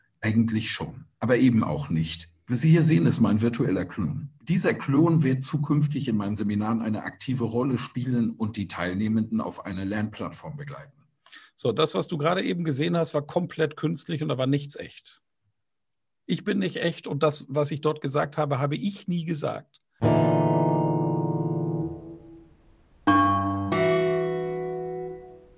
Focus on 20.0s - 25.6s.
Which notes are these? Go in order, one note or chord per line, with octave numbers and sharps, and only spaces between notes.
E2 A#2 D3 E3 D#4
G2 D4 C#6
E3 F#4